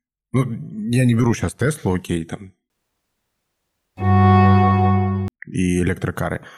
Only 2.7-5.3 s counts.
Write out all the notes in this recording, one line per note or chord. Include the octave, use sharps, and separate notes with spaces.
G2 F#4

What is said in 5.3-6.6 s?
и электрокары.